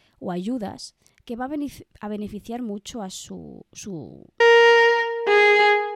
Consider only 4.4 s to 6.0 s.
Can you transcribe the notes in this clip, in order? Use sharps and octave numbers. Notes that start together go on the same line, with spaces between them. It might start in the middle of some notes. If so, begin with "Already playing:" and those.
Already playing: A#4
G#4